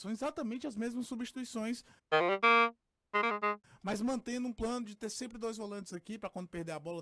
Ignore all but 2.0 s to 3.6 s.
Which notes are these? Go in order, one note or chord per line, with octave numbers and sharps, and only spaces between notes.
D#3
F3
G3
A#3
G#3
A#3
G#3
G#3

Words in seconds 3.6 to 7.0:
mas mantendo um plano de ter sempre dois volantes aqui para quando perder a bola